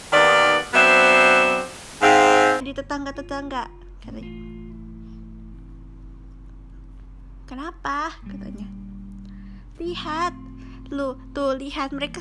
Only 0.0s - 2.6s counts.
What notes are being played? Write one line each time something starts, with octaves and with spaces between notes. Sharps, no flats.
D#2 D#3 B3 D5
F#3 B3 C4 D4 C5 E5
G#2 C4 F5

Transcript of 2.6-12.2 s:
di tetangga-tetangga katanya. Kenapa? katanya. Lihat. Lu tuh lihat mereka